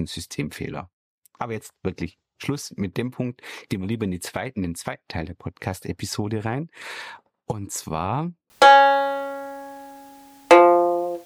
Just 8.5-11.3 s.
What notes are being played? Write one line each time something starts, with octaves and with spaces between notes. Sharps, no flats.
C#4
F3